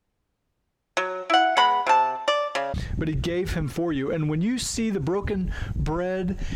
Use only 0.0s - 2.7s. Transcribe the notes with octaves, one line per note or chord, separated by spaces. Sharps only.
F#3
E4 F#5
G#3 B3 F#5 B5
C3 A5
D5
C#3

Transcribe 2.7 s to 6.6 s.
but he gave him for you. And when you see the broken bread